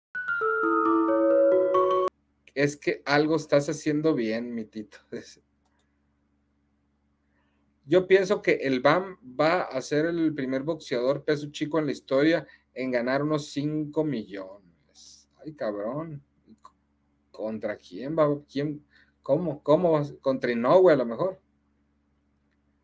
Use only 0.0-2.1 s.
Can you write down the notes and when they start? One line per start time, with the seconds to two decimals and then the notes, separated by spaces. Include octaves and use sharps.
0.15 F#6
0.28 F6
0.41 A4 E6
0.63 E4 D#6
0.85 E4 D6
1.08 C#5
1.30 B4
1.52 F#4
1.74 F#4 C#6
1.91 C#6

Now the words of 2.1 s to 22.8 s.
es que algo estás haciendo bien, mi tito. Yo pienso que el BAM va a ser el primer boxeador peso chico en la historia en ganar unos 5 millones. Ay, cabrón. ¿Contra quién va? ¿Quién? ¿Cómo? ¿Cómo? Contra Inoue a lo mejor.